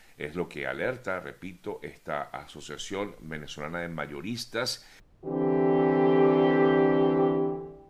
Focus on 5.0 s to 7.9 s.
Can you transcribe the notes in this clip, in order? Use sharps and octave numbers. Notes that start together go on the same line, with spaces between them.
D3 E3 C4 G4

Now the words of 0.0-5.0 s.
Es lo que alerta, repito, esta Asociación Venezolana de Mayoristas